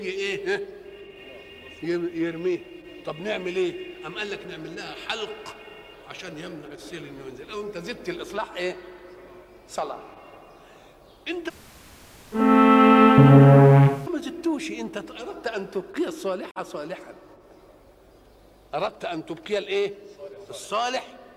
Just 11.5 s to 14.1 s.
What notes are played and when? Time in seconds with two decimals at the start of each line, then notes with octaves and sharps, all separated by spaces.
12.36 A3 C4
13.18 C#3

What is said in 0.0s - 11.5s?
إيه؟ يرميه. طب نعمل إيه؟ أم قال لك نعمل لها حلق؟ عشان يمنع السيل إنه ينزل. أو أنت زدت الإصلاح إيه؟ صلاح. أنت